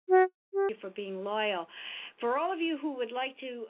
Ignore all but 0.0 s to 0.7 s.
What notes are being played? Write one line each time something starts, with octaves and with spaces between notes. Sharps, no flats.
F#4
G4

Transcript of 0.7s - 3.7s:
you for being loyal. For all of you who would like to